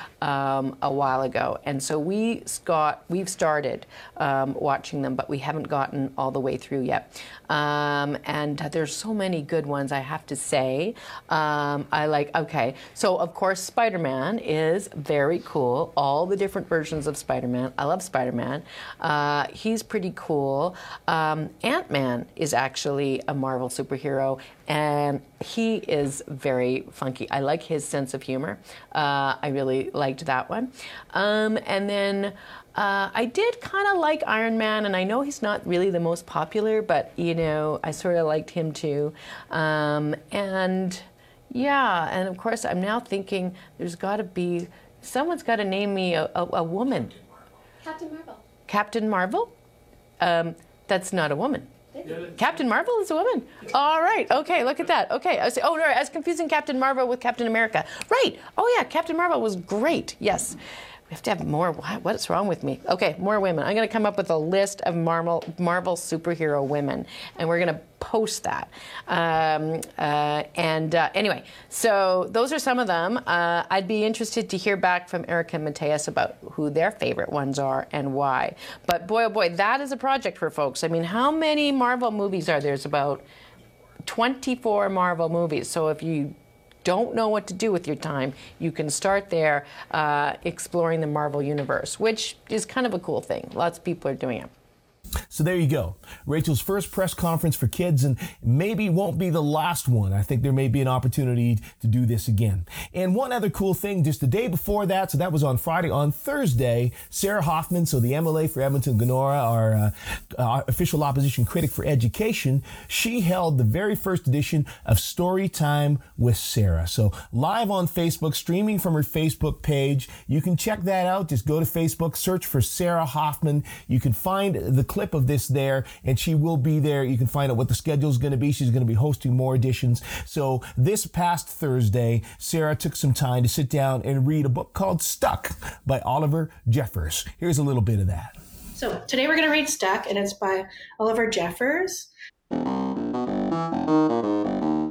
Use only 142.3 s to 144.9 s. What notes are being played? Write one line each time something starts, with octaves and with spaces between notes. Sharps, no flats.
E1
C2
A#1
B2
G1
E3
F1
D#3
A#2
G#2
G1
D#2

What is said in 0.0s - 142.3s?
um, a while ago. And so we got, we've started um, watching them, but we haven't gotten all the way through yet. Um, and there's so many good ones, I have to say. Um, I like, okay, so of course, Spider Man is very cool. All the different versions of Spider Man. I love Spider Man. Uh, he's pretty cool. Um, Ant Man is actually a Marvel superhero, and he is very funky. I like his sense of humor. Uh, I really liked that one. Um, and then. Uh, I did kind of like Iron Man, and I know he's not really the most popular, but you know, I sort of liked him too. Um, and yeah, and of course, I'm now thinking there's got to be someone's got to name me a, a, a, woman. Captain Marvel. Captain Marvel? Um, that's not a woman. Captain Marvel is a woman. All right. Okay. Look at that. Okay. I was, oh no, I was confusing Captain Marvel with Captain America. Right. Oh yeah, Captain Marvel was great. Yes. We have to have more. What, What's wrong with me? Okay, more women. I'm going to come up with a list of Marvel, Marvel superhero women, and we're going to post that. Um, uh, and uh, anyway, so those are some of them. Uh, I'd be interested to hear back from Erica and Mateus about who their favorite ones are and why. But boy, oh boy, that is a project for folks. I mean, how many Marvel movies are there? There's about 24 Marvel movies. So if you don't know what to do with your time, you can start there uh, exploring the Marvel Universe, which is kind of a cool thing. Lots of people are doing it. So there you go. Rachel's first press conference for kids and maybe won't be the last one. I think there may be an opportunity to do this again. And one other cool thing, just the day before that, so that was on Friday, on Thursday, Sarah Hoffman, so the MLA for Edmonton Glenora, our, uh, our official opposition critic for education, she held the very first edition of Story Time with Sarah. So live on Facebook, streaming from her Facebook page. You can check that out. Just go to Facebook, search for Sarah Hoffman. You can find the clip clip of this there, and she will be there. You can find out what the schedule is going to be. She's going to be hosting more editions. So this past Thursday, Sarah took some time to sit down and read a book called Stuck by Oliver Jeffers. Here's a little bit of that. So today we're going to read Stuck, and it's by Oliver Jeffers.